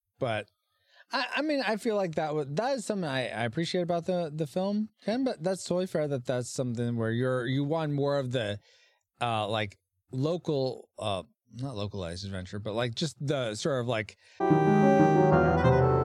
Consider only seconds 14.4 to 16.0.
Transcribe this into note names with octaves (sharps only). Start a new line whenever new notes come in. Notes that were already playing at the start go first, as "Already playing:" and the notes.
Already playing: F#3 E4 G4
D#3
G#3
C#4
D#3
F#3
E2 F4
E2
B4
C3 C5
B4
A4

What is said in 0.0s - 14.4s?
but I, I mean, I feel like that was that is something I, I appreciate about the the film, Ken. But that's totally fair. That that's something where you're you want more of the uh like local uh not localized adventure, but like just the sort of like